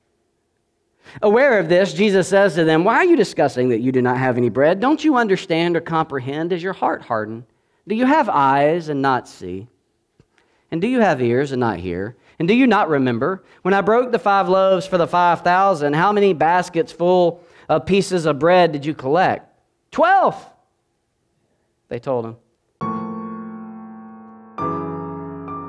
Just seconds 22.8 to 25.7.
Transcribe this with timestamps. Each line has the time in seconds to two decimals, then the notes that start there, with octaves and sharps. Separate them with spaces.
22.81 A2 F3 A#3 C#6
24.58 F#2 C#3 E3 D6
25.48 D6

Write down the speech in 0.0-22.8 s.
Aware of this, Jesus says to them, Why are you discussing that you do not have any bread? Don't you understand or comprehend? Is your heart hardened? Do you have eyes and not see? And do you have ears and not hear? And do you not remember? When I broke the five loaves for the 5,000, how many baskets full of pieces of bread did you collect? Twelve, they told him.